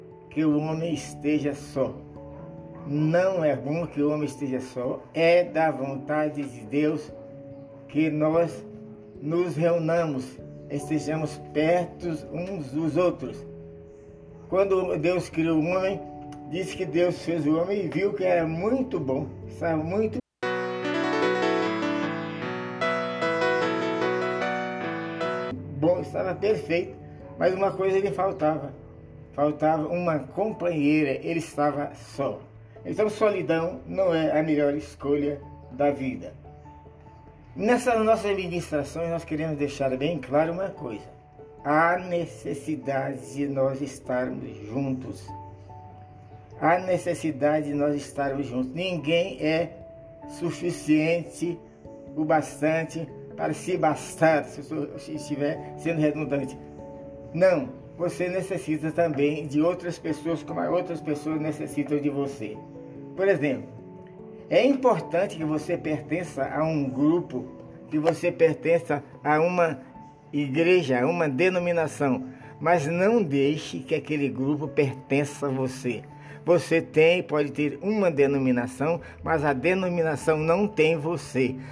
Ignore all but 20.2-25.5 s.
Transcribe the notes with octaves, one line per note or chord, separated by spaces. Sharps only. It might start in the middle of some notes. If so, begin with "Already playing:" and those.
B2 F#3 F#4 B4
B2 F#3 D4
E4
F#4
A4
B2 F#3 F#4 B4
F#4
E4 A4
A2 F#3 E4
D4
A2 E3
B2 F#3
B2 F#3 B4 E5
A2 E3 B4 E5
F#4 B4
B2 F#3 E4 A4
E4 A4
B2 F#3 F#4 B4
B4 E5
B2 F#3 D5 F#5
A2 E3
B2 F#3 B4 E5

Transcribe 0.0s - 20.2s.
que o homem esteja só. Não é bom que o homem esteja só. É da vontade de Deus que nós nos reunamos, estejamos perto uns dos outros. Quando Deus criou o homem, disse que Deus fez o homem e viu que era muito bom, estava muito